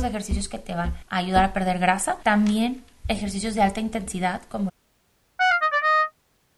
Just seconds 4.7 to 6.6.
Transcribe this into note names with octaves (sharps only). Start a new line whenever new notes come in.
F#5
F5
D#5
D5
D#5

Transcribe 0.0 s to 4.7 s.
ejercicios que te van a ayudar a perder grasa. También ejercicios de alta intensidad como